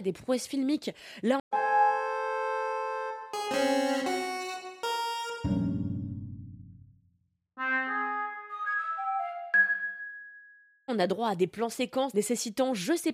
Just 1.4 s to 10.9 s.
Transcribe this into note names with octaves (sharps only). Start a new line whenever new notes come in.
A4 C5 G#5
G#4
C4 C#4
F#4
A#4
F1 A#1 G2 C#4
C4
G#4
D#6
G#6
E6
G5
F5
G#6